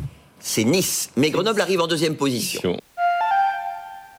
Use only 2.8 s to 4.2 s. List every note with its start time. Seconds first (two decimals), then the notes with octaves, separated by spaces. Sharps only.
2.97 F5
3.21 A5
3.31 G5